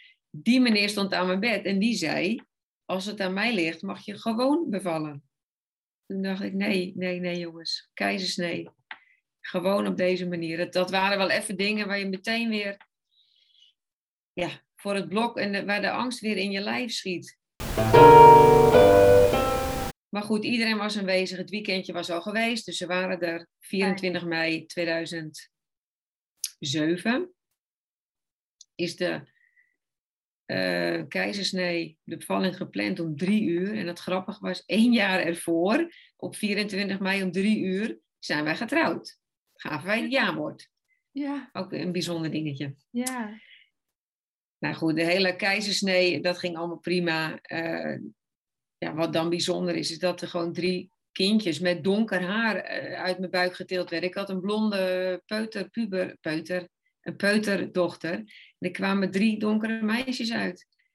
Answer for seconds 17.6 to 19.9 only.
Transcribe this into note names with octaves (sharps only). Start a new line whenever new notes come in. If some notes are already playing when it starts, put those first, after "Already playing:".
A2
E2 B2 D3 C#4 A#4 A#5
E2 G2 B4
C4